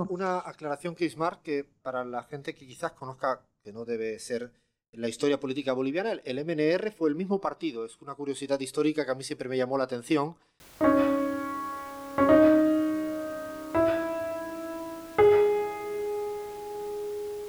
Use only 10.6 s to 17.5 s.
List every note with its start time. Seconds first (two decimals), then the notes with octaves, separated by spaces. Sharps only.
10.81 D#4
10.84 C#4
12.18 C#4
12.29 D#4
13.75 E4
15.18 G#4